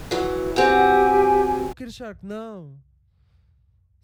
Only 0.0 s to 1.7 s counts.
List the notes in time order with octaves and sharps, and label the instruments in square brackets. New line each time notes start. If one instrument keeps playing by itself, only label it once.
[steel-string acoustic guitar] E3 F#3
[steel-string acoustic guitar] C4 F#4 [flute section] G4 G#5